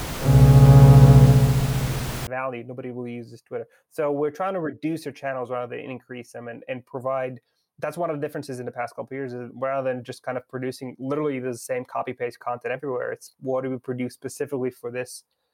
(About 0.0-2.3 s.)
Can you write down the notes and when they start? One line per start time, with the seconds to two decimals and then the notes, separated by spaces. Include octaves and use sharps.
0.21 B1 C#3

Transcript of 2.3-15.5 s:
value. Nobody really uses Twitter, so we're trying to reduce our channels rather than increase them and and provide that's one of the differences in the past couple years is rather than just kind of producing literally the same copy paste content everywhere it's what do we produce specifically for this